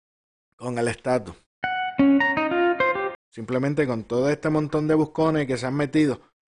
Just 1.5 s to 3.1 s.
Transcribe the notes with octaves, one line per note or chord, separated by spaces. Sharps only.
F#5
C#4
A#5
D#4
F4
C5
G4